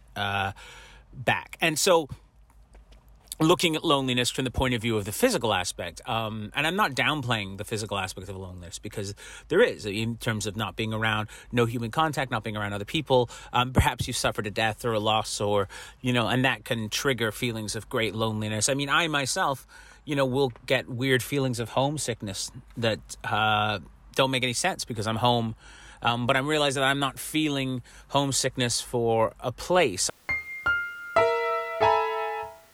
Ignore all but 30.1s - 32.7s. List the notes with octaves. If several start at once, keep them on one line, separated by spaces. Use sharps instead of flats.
C7
F6
A#4 E5
A4 E5 G#5 A#5 B5